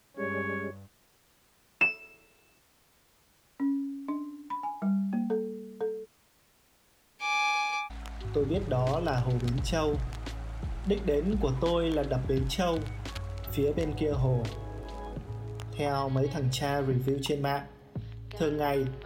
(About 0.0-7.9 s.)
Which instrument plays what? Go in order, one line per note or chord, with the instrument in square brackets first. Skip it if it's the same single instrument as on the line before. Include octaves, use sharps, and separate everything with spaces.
[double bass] G2 [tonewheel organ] G3 G#3 C#4 [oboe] C#5
[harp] E7
[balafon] C#4
D4
B5
G#5
G3
A#3
A4
A4
[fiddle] G#5 D6